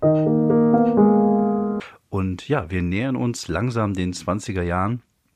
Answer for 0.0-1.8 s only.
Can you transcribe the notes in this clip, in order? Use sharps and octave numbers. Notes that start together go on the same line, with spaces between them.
D#3 D#5
A#3
A#3
B3 F5
G#3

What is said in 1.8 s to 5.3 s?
Und ja, wir nähern uns langsam den 20er Jahren.